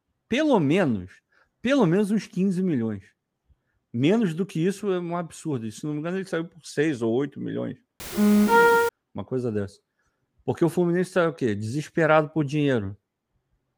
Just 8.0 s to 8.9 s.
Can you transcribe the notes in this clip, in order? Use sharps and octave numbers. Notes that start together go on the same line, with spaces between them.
G#3
A#4